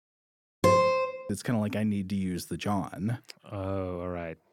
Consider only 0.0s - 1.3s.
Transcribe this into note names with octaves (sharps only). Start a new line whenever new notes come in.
C5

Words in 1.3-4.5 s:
It's kind of like I need to use the John. Oh, all right.